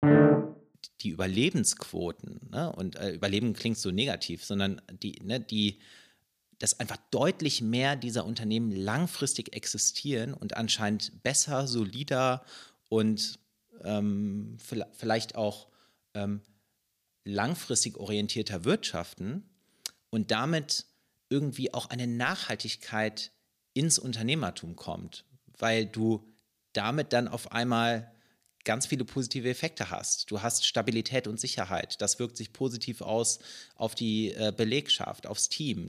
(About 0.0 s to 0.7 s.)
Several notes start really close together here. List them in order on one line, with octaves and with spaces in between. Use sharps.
D3 D4 A3 D#3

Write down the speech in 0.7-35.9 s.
die Überlebensquoten, ne, und äh, Überleben klingt so negativ, sondern die, ne, die, dass einfach deutlich mehr dieser Unternehmen langfristig existieren und anscheinend besser, solider und ähm, vielleicht auch ähm, langfristig orientierter wirtschaften und damit irgendwie auch eine Nachhaltigkeit ins Unternehmertum kommt, weil du damit dann auf einmal ganz viele positive Effekte hast. Du hast Stabilität und Sicherheit. Das wirkt sich positiv aus auf die äh, Belegschaft, aufs Team.